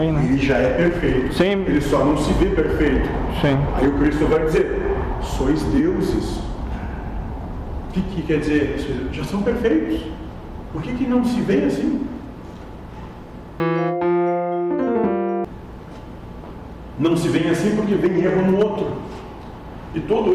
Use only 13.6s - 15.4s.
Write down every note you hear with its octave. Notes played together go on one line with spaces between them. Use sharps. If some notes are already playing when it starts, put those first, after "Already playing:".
Already playing: E3 F4
C5 F5
F3 F4
C5 F5
F4
D4
A#3 C4 A#4 F5
A3
G3 F4
F5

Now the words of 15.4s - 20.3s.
Não se vê assim porque vem erro no outro. E todo